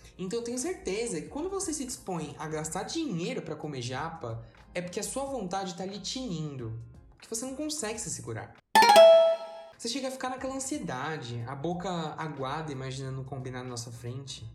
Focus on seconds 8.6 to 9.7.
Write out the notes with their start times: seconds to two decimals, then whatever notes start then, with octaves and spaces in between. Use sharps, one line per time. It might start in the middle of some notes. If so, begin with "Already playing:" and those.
8.75 A5
8.82 A#4
8.89 G#5
8.96 E5